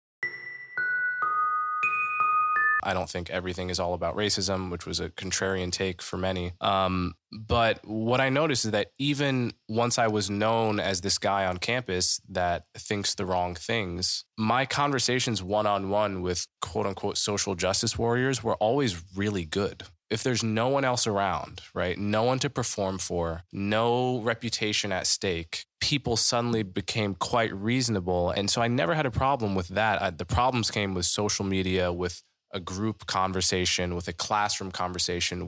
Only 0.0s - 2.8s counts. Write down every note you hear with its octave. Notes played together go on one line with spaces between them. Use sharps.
B6
F#6
D#6
D#7
D#6
A6